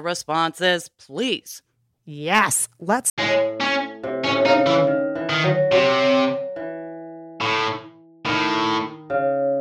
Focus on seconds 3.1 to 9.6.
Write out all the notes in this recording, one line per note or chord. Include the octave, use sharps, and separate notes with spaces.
A2 G#3
C#4
C3
A2 C#4
C3
C#3 D#4
E3
D#3
E3
D#3
F#3
C3 F#3
E3
A2
A2 D#3
C#3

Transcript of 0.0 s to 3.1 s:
responses, please. Yes, let's